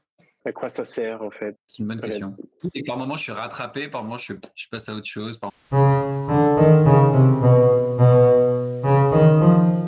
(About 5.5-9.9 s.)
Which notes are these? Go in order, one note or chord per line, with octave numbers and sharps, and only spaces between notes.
C#3
D3
D#3
C#3
C3
B2
B2
C#3
D#3
F3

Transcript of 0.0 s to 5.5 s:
À quoi ça sert en fait C'est une bonne question. Et par moments, je suis rattrapé, par moments, je, je passe à autre chose, par